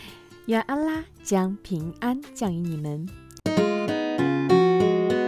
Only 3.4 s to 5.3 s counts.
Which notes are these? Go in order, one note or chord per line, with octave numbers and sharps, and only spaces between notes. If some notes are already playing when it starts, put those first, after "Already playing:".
D#4
G#3 F4
B3 D#4
C#3 F4
F3 F#4
G#3
B3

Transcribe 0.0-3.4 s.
愿安拉将平安降于你们。